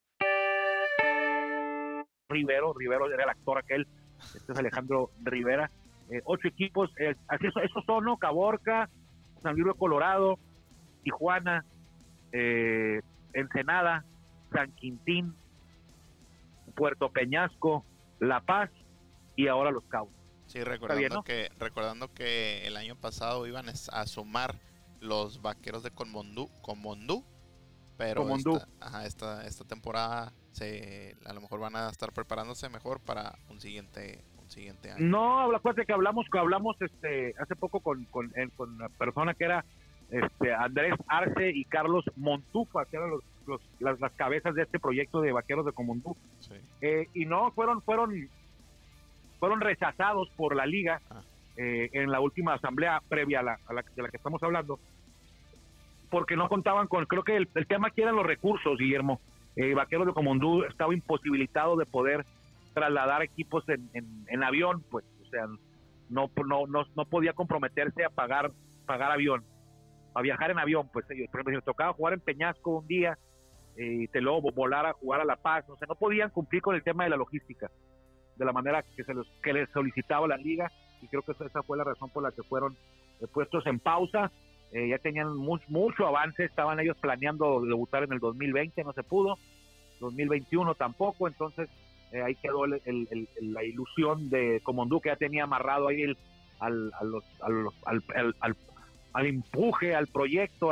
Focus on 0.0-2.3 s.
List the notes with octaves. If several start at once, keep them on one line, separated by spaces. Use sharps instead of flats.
G4 D5
D4 A4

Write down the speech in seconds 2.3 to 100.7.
Rivero, Rivero era el actor aquel, este es Alejandro Rivera. Eh, ocho equipos, eh, así eso, esos son, ¿no? Caborca, San Luis Colorado, Tijuana, eh, Ensenada, San Quintín, Puerto Peñasco, La Paz y ahora los Cabos. Sí, recordando, que, recordando que el año pasado iban a sumar los vaqueros de Conmondú, Conmondú pero Esta, esta, esta temporada se, a lo mejor van a estar preparándose mejor para un siguiente siguiente año. No, acuérdate que hablamos que hablamos este hace poco con, con, con una persona que era este Andrés Arce y Carlos Montufa, que eran los, las, las, cabezas de este proyecto de Vaqueros de Comondú. Eh, y no, fueron, fueron, fueron rechazados por la liga ah. eh, en la última asamblea previa a la, a la, de la que estamos hablando, porque no contaban con, creo que el, tema aquí eran los recursos, Guillermo. Eh, Vaqueros de Comondú estaba imposibilitado de poder trasladar equipos en, en, avión, pues, o sea, no, no, no, no podía comprometerse a pagar, pagar avión a viajar en avión, pues ellos, por ejemplo, si tocaba jugar en Peñasco un día eh, y te luego volar a jugar a La Paz, o sea, no podían cumplir con el tema de la logística de la manera que se los, que les solicitaba la liga y creo que esa fue la razón por la que fueron eh, puestos en pausa. Eh, ya tenían mucho avance, estaban ellos planeando debutar en el 2020, no se pudo, 2021 tampoco, entonces ahí quedó la ilusión de Comondú que ya tenía amarrado ahí el, al, al, al, al empuje, al proyecto,